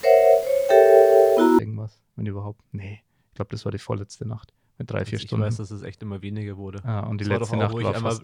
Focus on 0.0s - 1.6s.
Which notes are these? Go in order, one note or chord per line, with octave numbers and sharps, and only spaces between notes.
A#4 C5 C#5 E5 F#5
C5 C#5
G4 A4 A#4 C#5 E5 G5
B3 E4 F#4 A#5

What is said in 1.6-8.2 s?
irgendwas, wenn überhaupt. Nee, ich glaube, das war die vorletzte Nacht mit drei, vier Also ich Stunden. weiß, dass es echt immer weniger wurde. ja, und die Das war letzte doch auch, Nacht ich war fast Dann